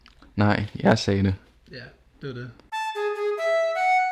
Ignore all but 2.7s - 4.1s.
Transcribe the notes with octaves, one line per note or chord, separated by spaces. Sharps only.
A5
G#4
G#4
E5
F#5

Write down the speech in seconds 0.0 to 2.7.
Nej, jeg sagde det. Ja, det var det.